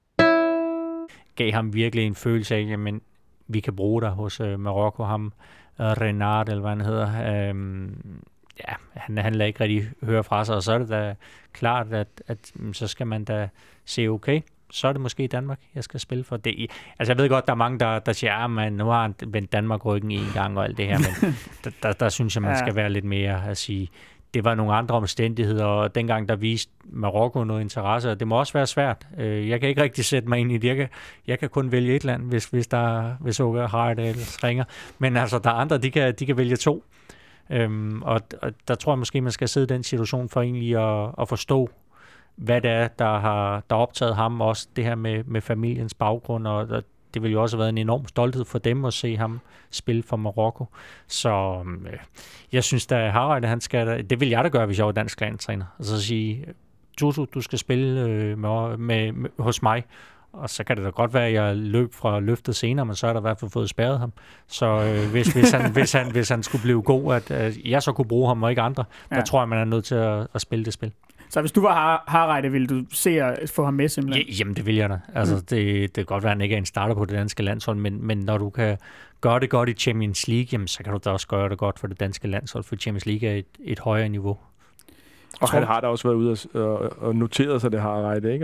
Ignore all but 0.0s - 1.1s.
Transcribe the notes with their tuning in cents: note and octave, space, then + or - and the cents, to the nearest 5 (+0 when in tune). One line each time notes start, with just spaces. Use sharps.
E4 +0 E5 +0